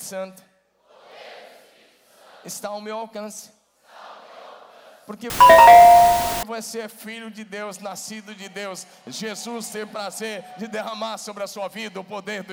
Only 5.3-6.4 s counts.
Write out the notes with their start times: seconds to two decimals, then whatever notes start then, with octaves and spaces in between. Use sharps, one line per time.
5.40 B5
5.49 E5
5.58 A#5
5.67 F5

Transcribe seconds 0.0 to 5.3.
Santo está ao meu alcance. Porque